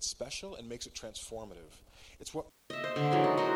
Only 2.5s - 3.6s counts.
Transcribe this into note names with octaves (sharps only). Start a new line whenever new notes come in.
D#5 E5
C5
D3
E3 F#3 G#3 D4
D#4
F#4 A#4 C5 D#5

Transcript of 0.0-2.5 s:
special and makes it transformative. It's what